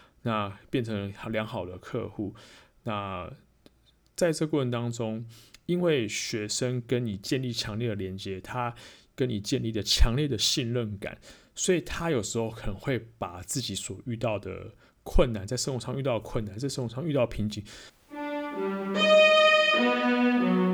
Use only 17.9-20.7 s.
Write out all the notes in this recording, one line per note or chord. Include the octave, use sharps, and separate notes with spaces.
D4
G3
D#5
B3
F#3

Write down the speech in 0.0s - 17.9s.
那变成良好的客户，那。在这过程当中，因为学生跟你建立强烈的连接，他跟你建立的强烈的信任感，所以他有时候可能会把自己所遇到的困难，在生活上遇到的困难，在生活上遇到瓶颈，